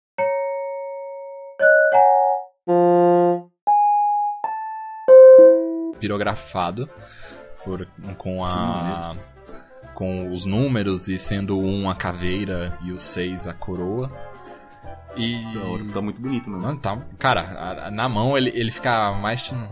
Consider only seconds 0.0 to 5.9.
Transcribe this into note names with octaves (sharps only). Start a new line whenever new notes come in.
C#5 A#5 C#7
C#5 D#5 F#6
C#5 F#5 G#5 A#5
F3
G#5
A5
C5
E4